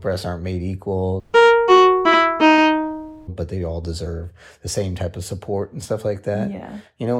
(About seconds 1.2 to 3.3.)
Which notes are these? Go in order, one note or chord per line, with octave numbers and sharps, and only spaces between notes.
A#4
F#4
E4
D#4